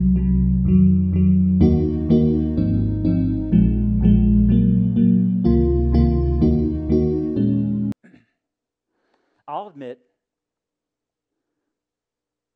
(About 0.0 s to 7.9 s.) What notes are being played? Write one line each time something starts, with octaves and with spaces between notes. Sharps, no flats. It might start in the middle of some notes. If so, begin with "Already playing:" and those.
Already playing: C2 C3 F#3
C2 C3 F#3
F2 D#3 F#3
F2 D#3 F#3
D#2 D#3 A#3 D#4 F#4
D#2 D#3 A#3 D#4 F#4
G#1 G#2 F3 C4 D#4
G#1 G#2 F3 C4 D#4
A#1 A#2 F3 G#3
A#1 A#2 F3 G#3
A#2 F#3 A#3
A#2 F#3 A#3
C#2 C3 D#3 A#3 F4
C#2 C3 D#3 A#3 F4
D#2 D#3 A#3 D#4 F#4
D#2 D#3 A#3 D#4 F#4
A#2 G#3 C#4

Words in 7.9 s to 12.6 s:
I'll admit